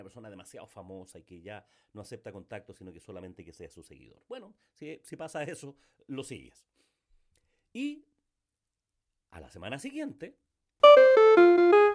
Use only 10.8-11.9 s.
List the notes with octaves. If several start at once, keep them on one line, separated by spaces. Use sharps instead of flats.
D5
C5
A4
F4
F4
G#4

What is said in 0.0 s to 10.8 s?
persona demasiado famosa y que ya no acepta contacto, sino que solamente que sea su seguidor. Bueno, si, si pasa eso, lo sigues. Y a la semana siguiente,